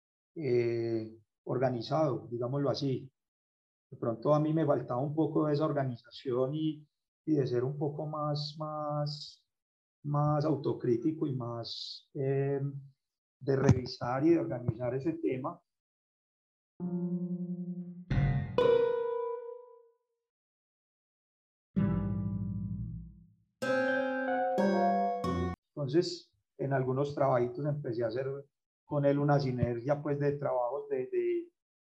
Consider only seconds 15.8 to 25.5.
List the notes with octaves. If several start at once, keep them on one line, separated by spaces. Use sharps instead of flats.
F3 F#3
F#1 G#2 B2
A#4 B4
A#1 G#2 E3 G3
C4 C#4
C#5 G6
C5 F#5
G3 F4 C#5 A#5 G6
B4 F5
F2 F#4 C#6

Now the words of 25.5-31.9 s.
Entonces, en algunos trabajitos empecé a hacer con él una sinergia pues de trabajos de, de